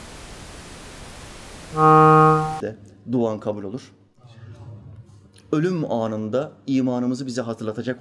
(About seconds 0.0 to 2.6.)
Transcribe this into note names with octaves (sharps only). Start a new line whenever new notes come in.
D#3